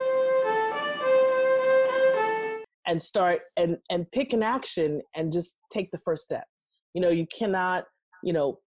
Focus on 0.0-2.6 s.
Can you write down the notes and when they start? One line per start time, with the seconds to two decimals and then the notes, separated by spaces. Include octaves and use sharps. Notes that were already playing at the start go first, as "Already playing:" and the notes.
Already playing: C5
0.45 A4
0.74 D5
1.03 C5
1.31 C5
1.59 C5
1.88 C5
2.17 A4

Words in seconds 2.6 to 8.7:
and start and and pick an action and just take the first step you know you cannot you know,